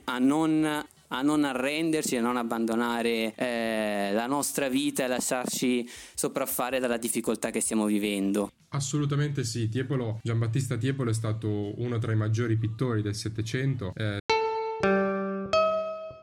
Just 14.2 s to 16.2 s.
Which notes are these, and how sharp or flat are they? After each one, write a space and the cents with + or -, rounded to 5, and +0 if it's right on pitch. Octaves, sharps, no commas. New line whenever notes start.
A4 +15
G3 -15
D#5 +45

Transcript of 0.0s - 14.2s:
a non a non arrenderci, a non abbandonare eh, la nostra vita e lasciarci sopraffare dalla difficoltà che stiamo vivendo. Assolutamente sì, Tiepolo, Giambattista Tiepolo è stato uno tra i maggiori pittori del Settecento, eh,